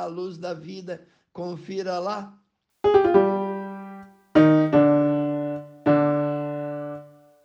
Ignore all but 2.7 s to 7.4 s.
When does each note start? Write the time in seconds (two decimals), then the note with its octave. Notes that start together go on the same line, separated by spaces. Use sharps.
2.84 G#4
2.94 G4
3.04 F4
3.14 G3 G4
4.35 D#3 D#4
4.73 D3 D4
5.86 D3 D4